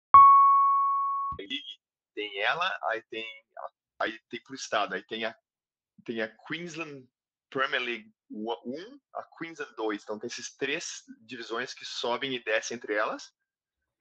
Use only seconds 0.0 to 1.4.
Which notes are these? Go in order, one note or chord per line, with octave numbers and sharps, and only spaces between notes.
C#6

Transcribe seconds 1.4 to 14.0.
E-League, tem ela, aí tem aí tem por estado, aí tem a tem a Queensland Premier League 1, a Queensland 2. Então tem esses três divisões que sobem e descem entre elas.